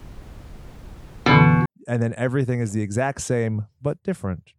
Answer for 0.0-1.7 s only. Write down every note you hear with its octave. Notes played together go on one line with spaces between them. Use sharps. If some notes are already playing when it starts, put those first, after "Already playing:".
F#2 B2 D3 E3